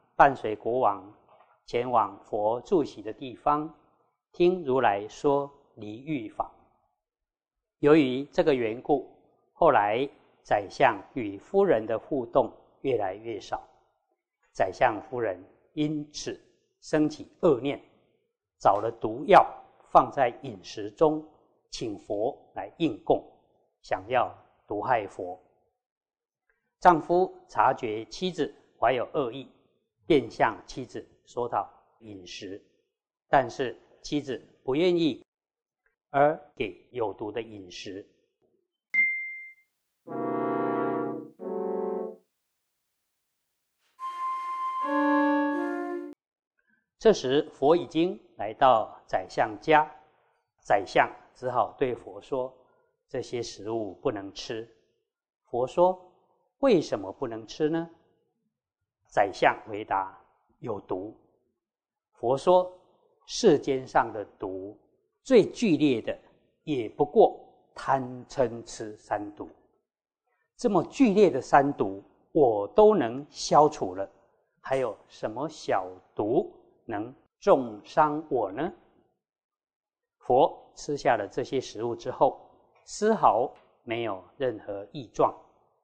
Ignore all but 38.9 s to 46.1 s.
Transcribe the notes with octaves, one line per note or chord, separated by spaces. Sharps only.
C7
D2 C3 E3 A#3
F#3 G3 A3 C4
C6
D4 C#5
F4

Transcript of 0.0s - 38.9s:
伴随国王。前往佛住席的地方，听如来说离欲法。由于这个缘故，后来宰相与夫人的互动越来越少。宰相夫人因此升起恶念，找了毒药放在饮食中，请佛来应供，想要毒害佛。丈夫察觉妻子怀有恶意，便向妻子。说到饮食，但是妻子不愿意，而给有毒的饮食。